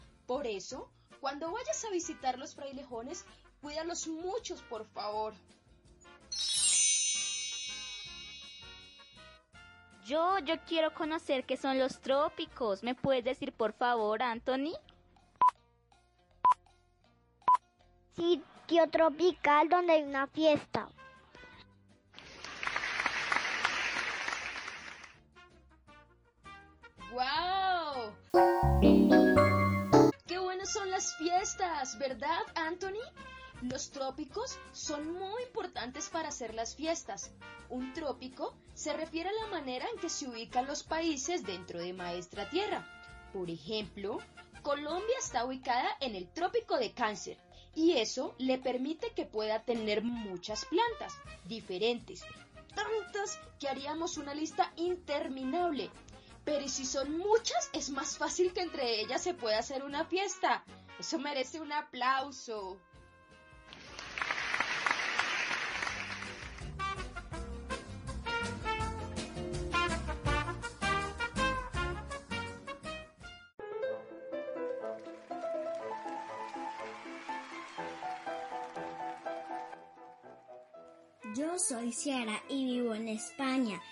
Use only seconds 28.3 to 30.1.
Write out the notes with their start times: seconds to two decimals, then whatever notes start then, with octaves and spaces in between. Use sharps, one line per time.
28.34 F4 C#5 F#5 G5 A#5
28.63 C#2
28.82 G3 A#3 D4 E4
29.10 C4 D#4 F#4 G#6
29.36 G2 D5 C#6 C7
29.92 C3 D4 E4 F#4 G#4 A4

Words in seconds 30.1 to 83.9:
¡Qué buenas son las fiestas! ¿Verdad, Anthony? Los trópicos son muy importantes para hacer las fiestas. Un trópico se refiere a la manera en que se ubican los países dentro de Maestra Tierra. Por ejemplo, Colombia está ubicada en el trópico de Cáncer y eso le permite que pueda tener muchas plantas diferentes, tantas que haríamos una lista interminable. Pero si son muchas, es más fácil que entre ellas se pueda hacer una fiesta. Eso merece un aplauso. Soy Ciara y vivo en España.